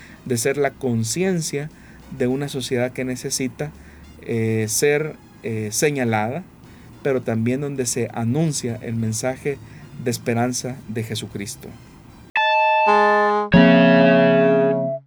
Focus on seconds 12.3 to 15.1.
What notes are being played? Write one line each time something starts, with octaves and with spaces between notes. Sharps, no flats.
D#5 A5
G#3
C#3 F3 A#3 C4 G#4 C#5 E5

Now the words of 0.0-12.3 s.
de ser la conciencia de una sociedad que necesita eh, ser señalada, pero también donde se anuncia el mensaje de esperanza de Jesucristo.